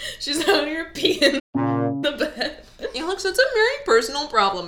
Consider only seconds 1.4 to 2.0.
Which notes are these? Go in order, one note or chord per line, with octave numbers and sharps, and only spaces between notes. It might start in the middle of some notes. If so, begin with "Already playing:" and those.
A#2 C#3